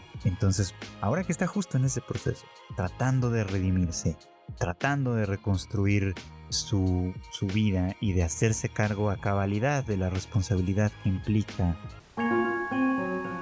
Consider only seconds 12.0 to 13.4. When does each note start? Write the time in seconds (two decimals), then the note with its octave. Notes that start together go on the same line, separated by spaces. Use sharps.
12.17 A#3 G#5 C#6 G#6 C#7 F7
12.31 F4
12.44 F4
12.71 C4 C#6 G#6 D#7 F#7
12.98 F#3
13.24 F3 C#6 F#6 C#7 F7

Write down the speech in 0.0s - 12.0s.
Entonces, ahora que está justo en ese proceso, tratando de redimirse, tratando de reconstruir su, su vida y de hacerse cargo a cabalidad de la responsabilidad que implica